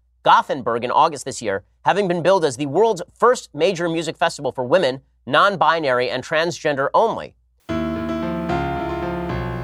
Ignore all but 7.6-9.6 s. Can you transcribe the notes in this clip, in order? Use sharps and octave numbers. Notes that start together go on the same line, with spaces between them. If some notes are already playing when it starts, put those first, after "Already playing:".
D#2 E4
D#2
E4
F3
C#2 F4
C#2 E4
F4
F3
B1